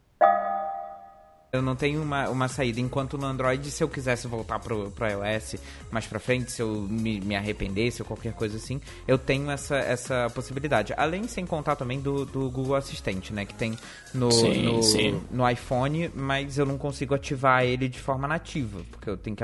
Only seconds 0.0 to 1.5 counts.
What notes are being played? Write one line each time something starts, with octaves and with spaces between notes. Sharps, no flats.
D#5 F5 G5 D#6